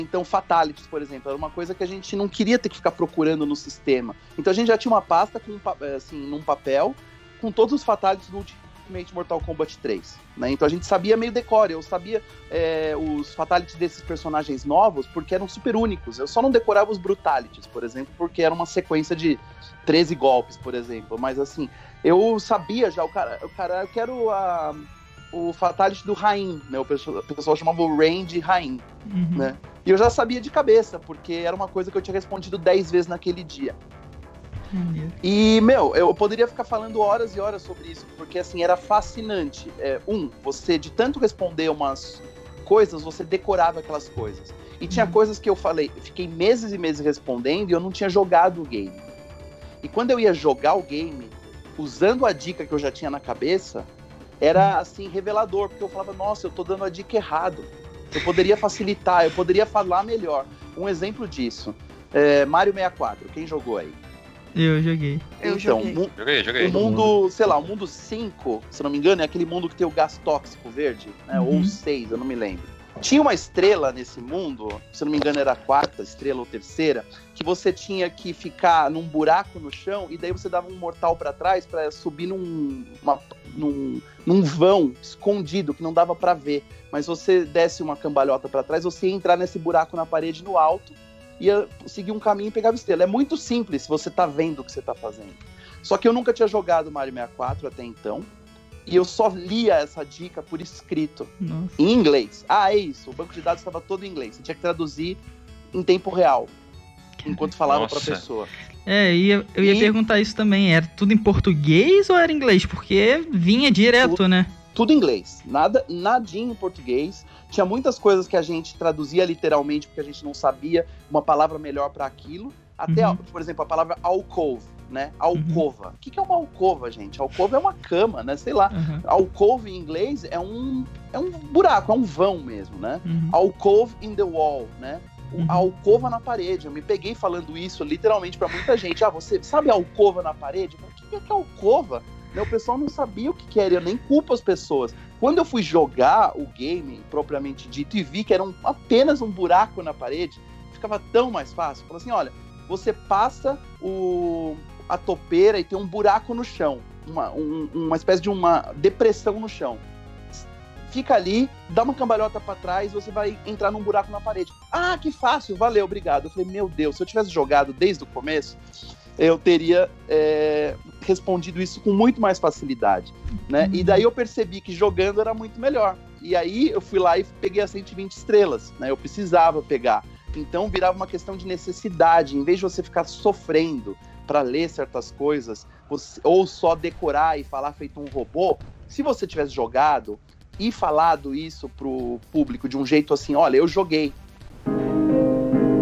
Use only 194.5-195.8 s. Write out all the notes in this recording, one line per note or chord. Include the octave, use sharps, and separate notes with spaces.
C3 D#3 G#3 D#4
D#4
C3 D#3 G#3 C4
C3 D#3 G#3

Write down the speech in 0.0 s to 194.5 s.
Então, fatalities, por exemplo, era uma coisa que a gente não queria ter que ficar procurando no sistema. Então, a gente já tinha uma pasta com, eh, assim, num papel com todos os fatalities do Ultimate Mortal Kombat 3. Né? Então, a gente sabia meio decore. Eu sabia é, os fatalities desses personagens novos porque eram super únicos. Eu só não decorava os brutalities, por exemplo, porque era uma sequência de 13 golpes, por exemplo. Mas, assim, eu sabia já, o cara, o cara eu quero a o Fatality do Rain, né? O pessoal, o pessoal chamava o Rain de Rain, uhum. né? E eu já sabia de cabeça, porque era uma coisa que eu tinha respondido 10 vezes naquele dia. Uhum. E, meu, eu poderia ficar falando horas e horas sobre isso, porque, assim, era fascinante. É, um, você, de tanto responder umas coisas, você decorava aquelas coisas. E tinha uhum. coisas que eu falei, fiquei meses e meses respondendo e eu não tinha jogado o game. E quando eu ia jogar o game, usando a dica que eu já tinha na cabeça, era assim revelador, porque eu falava, nossa, eu tô dando a dica errado. Eu poderia facilitar, eu poderia falar melhor. um exemplo disso. É, Mario 64, quem jogou aí? Eu joguei. Eu então, joguei. mu- Joguei, joguei. o mundo, sei lá, o mundo 5, se não me engano, é aquele mundo que tem o gás tóxico verde, né? Uhum. Ou 6, eu não me lembro. Tinha uma estrela nesse mundo, se não me engano era a quarta estrela ou terceira, que você tinha que ficar num buraco no chão e daí você dava um mortal pra trás pra subir num, uma- num, num vão escondido que não dava pra ver. Mas você desse uma cambalhota pra trás, você ia entrar nesse buraco na parede no alto, ia seguir um caminho e pegava estrela. É muito simples se você tá vendo o que você tá fazendo. Só que eu nunca tinha jogado Mario 64 até então. E eu só lia essa dica por escrito, Nossa. em inglês. Ah, é isso. O banco de dados estava todo em inglês. Você tinha que traduzir em tempo real. Enquanto falava pra Nossa. pessoa. É, ia- eu ia E- perguntar isso também. Era tudo em português ou era inglês? Porque vinha direto, né? Tudo em inglês. Nada, nadinho em português. Tinha muitas coisas que a gente traduzia literalmente porque a gente não sabia uma palavra melhor para aquilo. Até, Uhum. por exemplo, a palavra alcove, né? Alcova. O que, é uma alcova, gente? Alcova é uma cama, né? Sei lá. Aham. Alcove em inglês é um, é um buraco, é um vão mesmo, né? Uhum. Alcove in the wall, né? Uhum. A alcova na parede. Eu me peguei falando isso literalmente pra muita gente. Ah, você sabe alcova na parede? O que é que é alcova? Né, O pessoal não sabia o que, que era, eu nem culpo as pessoas. Quando eu fui jogar o game propriamente dito e vi que era um- apenas um buraco na parede, ficava tão mais fácil. Falei assim: olha, você passa o, a topeira e tem um buraco no chão, uma, um- uma espécie de uma depressão no chão. Fica ali, dá uma cambalhota pra trás, você vai entrar num buraco na parede. Ah, que fácil, valeu, obrigado. Eu falei, meu Deus, se eu tivesse jogado desde o começo, eu teria é, respondido isso com muito mais facilidade, né? E daí eu percebi que jogando era muito melhor. E aí eu fui lá e peguei as 120 estrelas, né? Eu precisava pegar. Então virava uma questão de necessidade. Em vez de você ficar sofrendo para ler certas coisas, você- ou só decorar e falar feito um robô, se você tivesse jogado e falado isso pro público de um jeito assim, olha, eu joguei